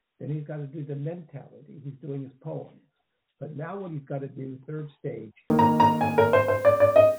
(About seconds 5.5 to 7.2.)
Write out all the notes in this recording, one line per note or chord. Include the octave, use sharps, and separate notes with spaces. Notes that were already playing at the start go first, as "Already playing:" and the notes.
Already playing: D#3 A#3 D#4
A#5
A#5
G#5
A#4
C5
C5
D5
D5
D#5